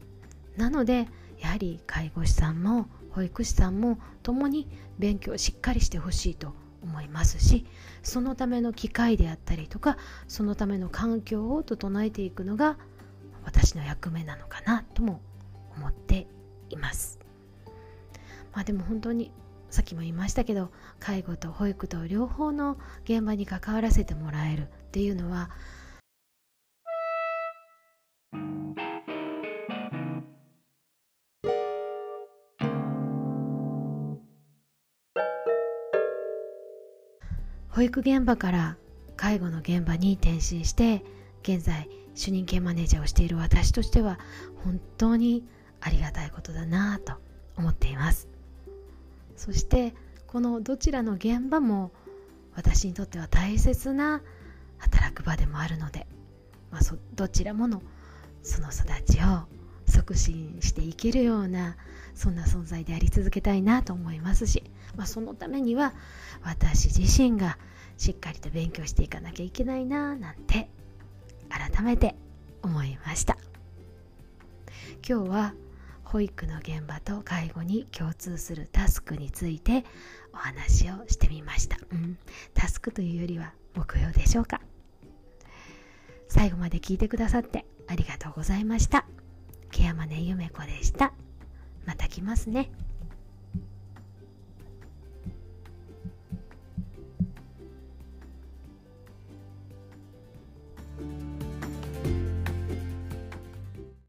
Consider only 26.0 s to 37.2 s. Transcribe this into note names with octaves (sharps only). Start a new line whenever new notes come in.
E5
D2 G2 D#4
E4 G#4 F5 G5 A5 A#5
D#4 E4 G4 A#4 C#5 D#5
G#4 A4 D#5
G#3 A#3 C5 D5 D#5 F#5
C#3 E3 B3 D#4
G#4 A#4 D5 F#5
D2 C#3 A#3 C4
B4 C#5 D#5 G#5
A#4 E5
G4 A4 B4 D5 D#5